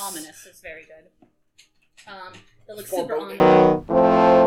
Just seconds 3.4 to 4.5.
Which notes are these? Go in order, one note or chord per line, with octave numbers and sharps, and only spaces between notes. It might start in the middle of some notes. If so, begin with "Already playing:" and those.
Already playing: D#3 F#3 B3
A2 F3 A3 C4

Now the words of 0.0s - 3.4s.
ominous is very good um that looks super Foreboding.